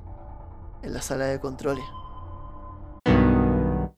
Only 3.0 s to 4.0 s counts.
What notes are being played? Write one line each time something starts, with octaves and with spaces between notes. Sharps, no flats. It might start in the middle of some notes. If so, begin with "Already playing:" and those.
B1 G2 B2 D#3 B3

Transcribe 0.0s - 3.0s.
en la sala de controles.